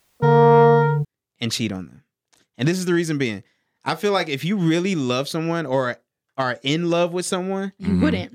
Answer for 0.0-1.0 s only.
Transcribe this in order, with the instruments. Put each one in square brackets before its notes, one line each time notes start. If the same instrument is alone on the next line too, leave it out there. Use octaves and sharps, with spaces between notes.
[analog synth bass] D3 [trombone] A#3 [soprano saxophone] A#4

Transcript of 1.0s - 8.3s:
and cheat on them and this is the reason being i feel like if you really love someone or are in love with someone You wouldn't.